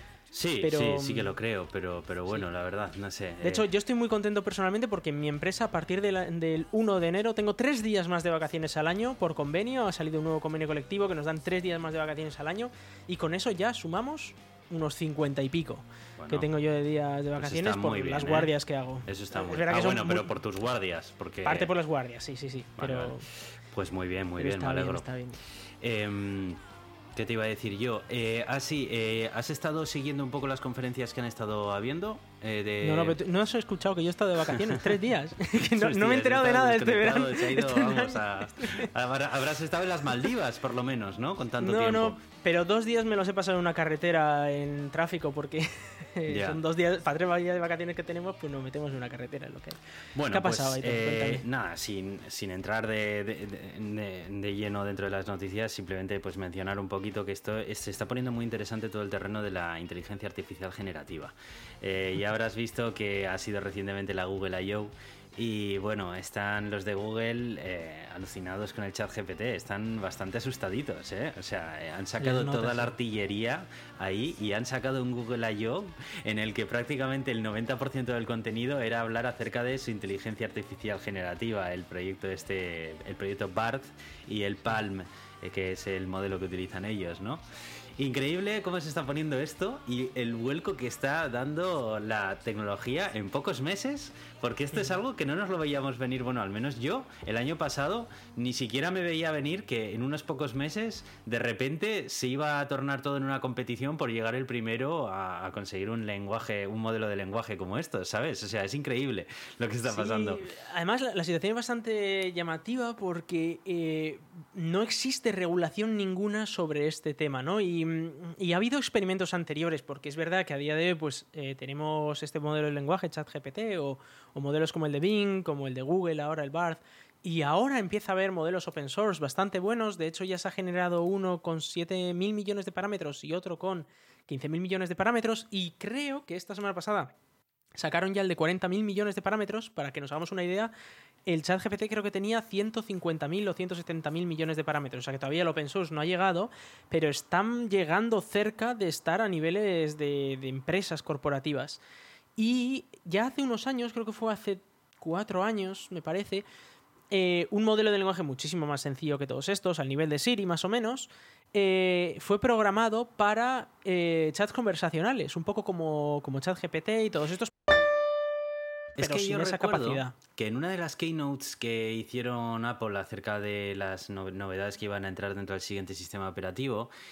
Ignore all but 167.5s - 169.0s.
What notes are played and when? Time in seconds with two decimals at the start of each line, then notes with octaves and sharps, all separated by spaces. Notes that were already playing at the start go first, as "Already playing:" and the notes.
167.68 D5 A6